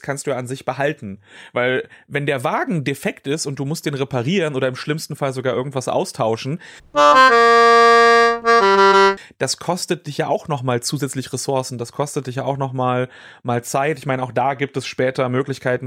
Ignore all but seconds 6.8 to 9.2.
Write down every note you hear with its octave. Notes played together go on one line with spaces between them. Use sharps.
D3 D4
C4
A#3
A#3
G3
G3
G3